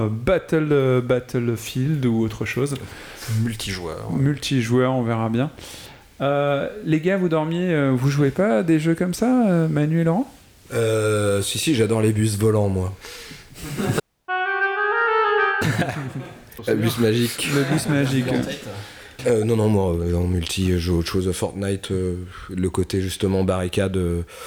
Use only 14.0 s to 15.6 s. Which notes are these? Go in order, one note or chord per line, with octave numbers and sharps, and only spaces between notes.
F#4
G4
G4
G#4
A#4
A4
G#4
G4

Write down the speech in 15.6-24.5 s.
Euh, bus magique. Le bus magique. Euh, non, non, moi, euh, en multi, je joue autre chose. Fortnite, euh, le côté justement barricade